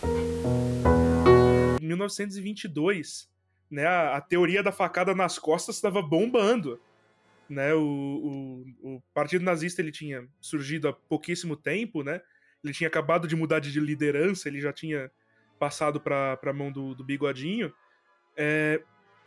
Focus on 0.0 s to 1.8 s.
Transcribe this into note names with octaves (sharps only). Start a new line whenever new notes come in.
E2 A#4
B2
E2 B4
B2 F#4